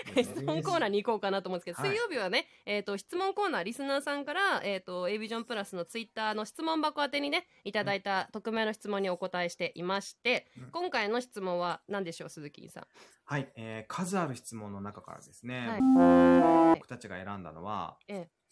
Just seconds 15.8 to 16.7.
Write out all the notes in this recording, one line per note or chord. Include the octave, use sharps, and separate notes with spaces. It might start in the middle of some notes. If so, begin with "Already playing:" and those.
Already playing: C4
F3
E3 E4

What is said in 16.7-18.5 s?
僕たちが選んだのは、え